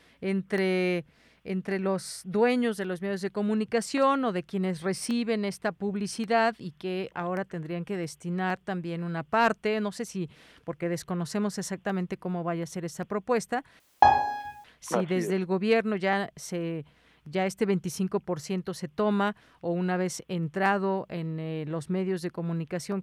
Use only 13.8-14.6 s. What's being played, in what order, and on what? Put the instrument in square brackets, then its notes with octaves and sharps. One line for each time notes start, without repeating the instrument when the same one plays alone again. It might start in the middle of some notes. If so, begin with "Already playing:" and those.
[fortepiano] G#5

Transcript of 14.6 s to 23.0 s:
si desde el gobierno ya se ya este 25% se toma o una vez entrado en eh, los medios de comunicación